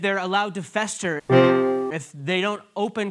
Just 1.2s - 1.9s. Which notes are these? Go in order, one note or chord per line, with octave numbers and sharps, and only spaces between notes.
C3 F3 C4 G4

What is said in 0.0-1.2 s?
they're allowed to fester,